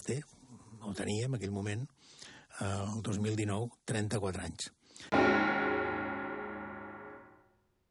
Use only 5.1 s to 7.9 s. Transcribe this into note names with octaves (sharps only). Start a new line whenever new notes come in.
A#1 D#2 G#2 G#3 C#4 F#4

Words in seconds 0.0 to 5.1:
té, o tenia en aquell moment, eh, el 2019, 34 anys.